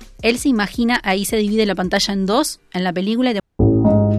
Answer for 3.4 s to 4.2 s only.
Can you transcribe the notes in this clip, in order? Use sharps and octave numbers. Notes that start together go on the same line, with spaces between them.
A1
G#2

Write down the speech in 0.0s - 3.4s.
él se imagina, ahí se divide la pantalla en dos, en la película y te